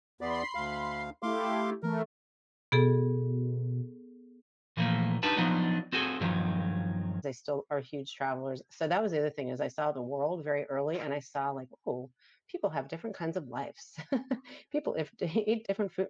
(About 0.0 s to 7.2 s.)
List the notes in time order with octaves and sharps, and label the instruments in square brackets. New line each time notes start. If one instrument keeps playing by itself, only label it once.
[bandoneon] E2 B3 D5 [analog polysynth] B5 C6 C7
[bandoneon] D2 F5
[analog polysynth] A3 E4 G4 [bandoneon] F5 C6 D6
[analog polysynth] E3 A3 [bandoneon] A#4
[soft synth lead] B2 [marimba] B3 G#4 A4
[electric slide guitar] A#2 E3 F3 A3 A#3
D4 D#4 G4 B4 A5
F3 F#3 B3 D4 D#4
C4 F#4 G#4 A4
G2 D#3 F3 F#3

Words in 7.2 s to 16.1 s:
They still are huge travelers. So that was the other thing is I saw the world very early and I saw like, oh, people have different kinds of lives. people if eat different food.